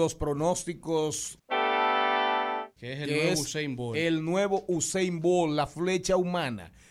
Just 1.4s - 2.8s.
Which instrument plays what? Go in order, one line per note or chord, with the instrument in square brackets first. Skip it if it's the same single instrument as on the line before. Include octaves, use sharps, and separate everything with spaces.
[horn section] A3 B3 D4 G4 A4